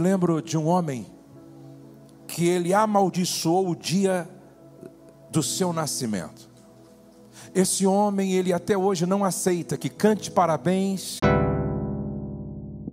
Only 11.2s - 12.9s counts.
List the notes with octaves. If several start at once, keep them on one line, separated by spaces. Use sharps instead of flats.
G#1 C#2 G3 B4 E5 F#5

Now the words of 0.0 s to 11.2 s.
lembro de um homem que ele amaldiçoou o dia do seu nascimento. Esse homem, ele até hoje não aceita que cante parabéns,